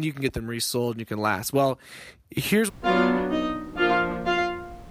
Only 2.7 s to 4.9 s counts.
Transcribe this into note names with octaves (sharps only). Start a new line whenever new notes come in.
F#3 B3 D4 F4 F5
D#4 D#5
F3 A#3 D4 F4 F5
F4 F5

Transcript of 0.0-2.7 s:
you can get them resold and you can last. Well, here's